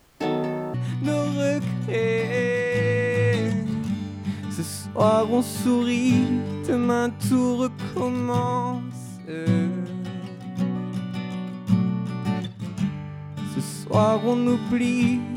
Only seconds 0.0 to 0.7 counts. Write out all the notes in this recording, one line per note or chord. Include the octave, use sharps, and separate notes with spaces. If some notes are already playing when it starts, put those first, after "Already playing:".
D#3 F#3 B3 A4
A4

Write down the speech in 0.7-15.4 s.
nos regrets. Ce soir on sourit, demain tout recommence. Soir on oublie